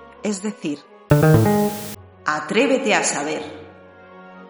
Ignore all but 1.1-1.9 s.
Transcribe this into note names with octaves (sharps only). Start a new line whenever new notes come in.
D3
D#3
A2
G#3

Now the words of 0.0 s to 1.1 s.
es decir,